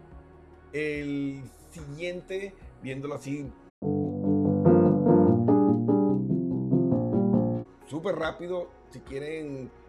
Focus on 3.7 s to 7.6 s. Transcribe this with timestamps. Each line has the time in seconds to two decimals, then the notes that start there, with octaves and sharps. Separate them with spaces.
3.82 G2 D3
4.04 G1
4.24 G2 D3
4.45 G1
4.65 G2 F3 A#3
4.85 G1
5.06 G2 F3 A#3
5.26 A#2
5.48 G3 D4 G#4
5.67 A#2
5.88 G3 D4 G#4
6.08 C2
6.29 C3 F3
6.51 C2
6.71 C3 F3
6.91 A#1
7.13 A#2 G3
7.33 A#1